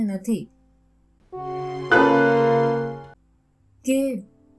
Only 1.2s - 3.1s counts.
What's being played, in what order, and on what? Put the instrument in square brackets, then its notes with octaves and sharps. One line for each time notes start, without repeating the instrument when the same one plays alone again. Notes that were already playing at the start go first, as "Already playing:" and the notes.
[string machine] C#3 C6 [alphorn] F#4
[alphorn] A#3 [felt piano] C#4 F#6 [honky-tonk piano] F4 A4 B4